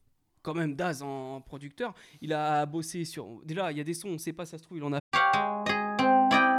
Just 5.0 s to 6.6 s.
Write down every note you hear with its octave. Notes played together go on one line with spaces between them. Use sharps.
G4 C#5 F5 F#5
G#3
G#4 D#5
C4
E4 D5 D#5 G5